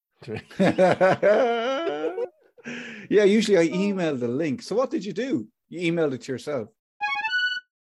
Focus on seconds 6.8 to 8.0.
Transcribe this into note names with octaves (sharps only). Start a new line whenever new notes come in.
G#5
C#6
G#5
A5
F#6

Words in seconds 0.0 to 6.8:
to me. yeah. Usually, I email the link. So, what did you do? You emailed it to yourself.